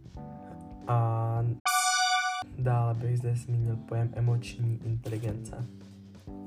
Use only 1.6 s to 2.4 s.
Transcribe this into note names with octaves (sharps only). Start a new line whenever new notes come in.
F#5 D6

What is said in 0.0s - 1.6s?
a